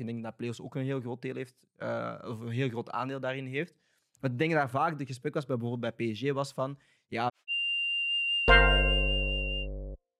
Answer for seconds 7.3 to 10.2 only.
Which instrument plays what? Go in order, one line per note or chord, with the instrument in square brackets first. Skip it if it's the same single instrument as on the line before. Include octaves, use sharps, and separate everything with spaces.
[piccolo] F7
[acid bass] G1 [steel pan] A#4 C5 F5